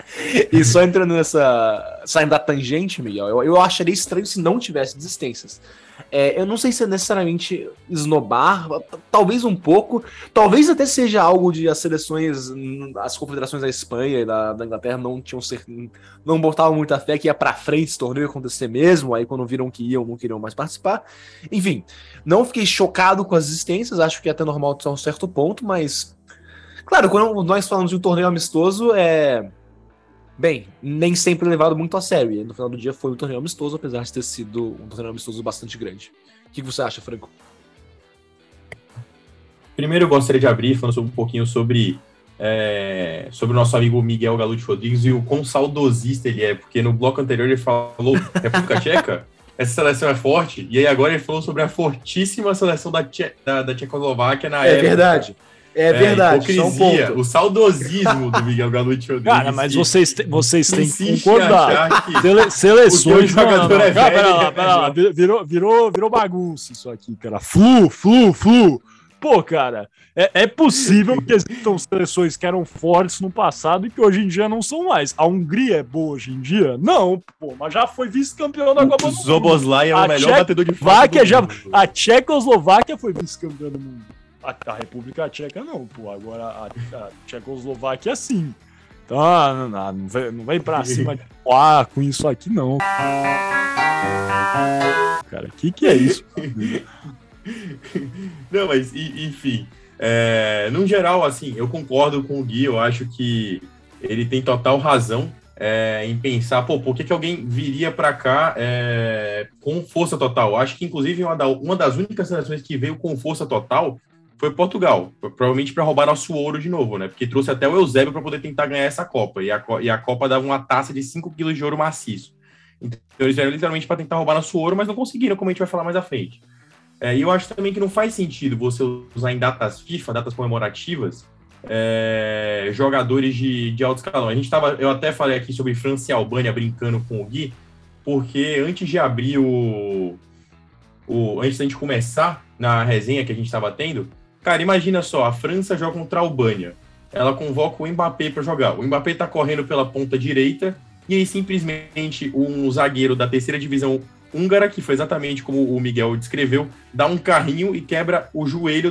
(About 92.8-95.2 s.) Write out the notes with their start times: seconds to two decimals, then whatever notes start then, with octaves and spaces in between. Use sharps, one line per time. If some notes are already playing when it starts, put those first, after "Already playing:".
Already playing: G3 G4
92.99 C#3
93.24 G3
93.51 C#4
93.77 D#3 G4 A#4
94.02 G2
94.29 G3
94.54 C#3
94.80 E3 G#4 B4